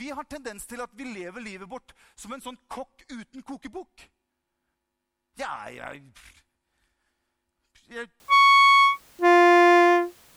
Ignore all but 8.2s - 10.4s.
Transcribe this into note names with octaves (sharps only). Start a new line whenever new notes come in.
C#6
F4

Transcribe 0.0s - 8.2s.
vi har tendens til at vi lever livet vårt som en sånn kokk uten kokebok. Ja, jeg, jeg